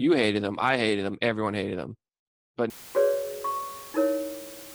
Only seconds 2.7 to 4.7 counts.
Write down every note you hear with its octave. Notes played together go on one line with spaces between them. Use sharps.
F#4 G#4 B4 C#5 D5
C#6
D#4 E4 A#4 C#5